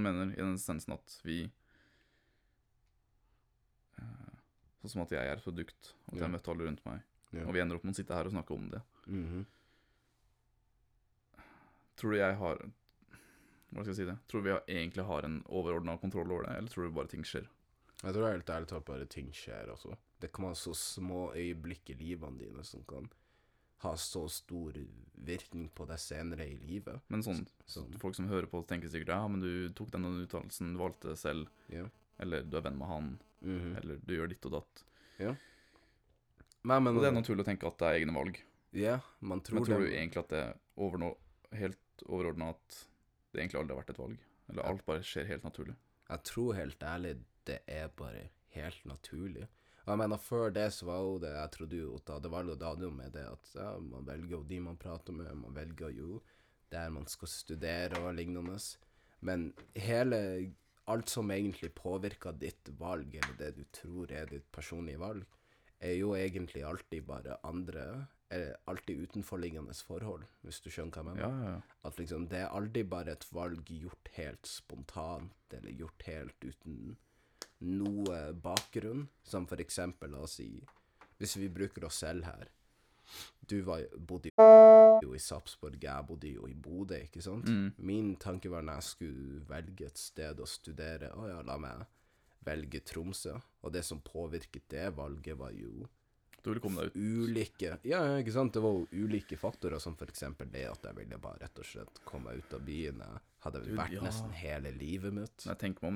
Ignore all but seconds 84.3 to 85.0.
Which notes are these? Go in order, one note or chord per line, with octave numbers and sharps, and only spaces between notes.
A3